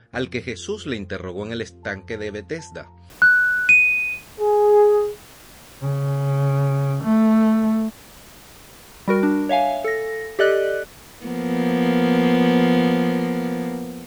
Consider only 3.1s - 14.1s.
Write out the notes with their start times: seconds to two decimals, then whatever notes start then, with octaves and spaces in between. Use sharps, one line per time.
3.22 F#6
3.69 D#7
4.41 G#4
5.82 C#3
7.03 A3
9.08 G3 F#4 A#4
9.23 D4
9.49 C#5 E5 F5 G#5
9.84 A4 A#6
10.39 G4 A4 D5 D#5 F#6
11.25 F3 A#3 B3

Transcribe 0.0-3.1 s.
al que Jesús le interrogó en el estanque de Bethesda.